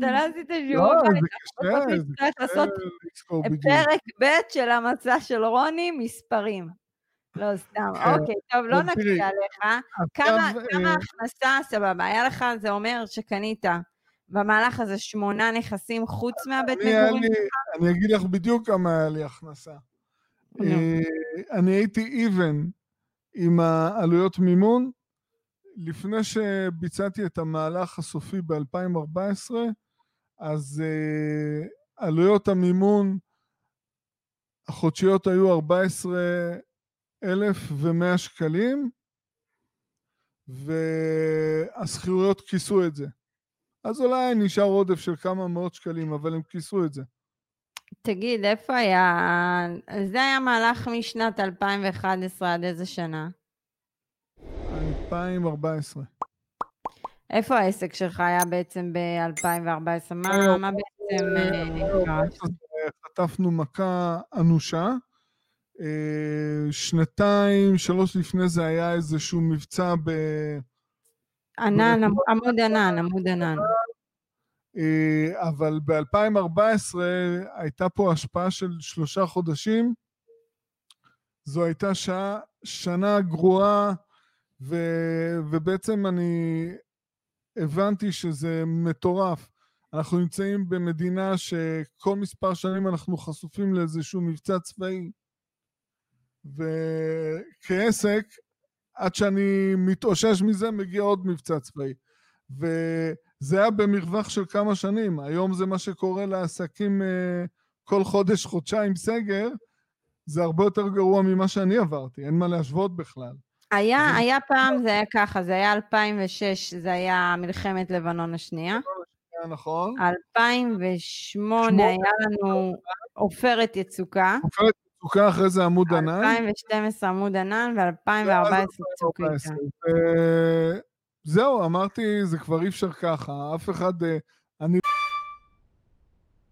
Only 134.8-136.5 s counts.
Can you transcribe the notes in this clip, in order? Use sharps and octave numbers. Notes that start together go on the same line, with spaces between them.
D6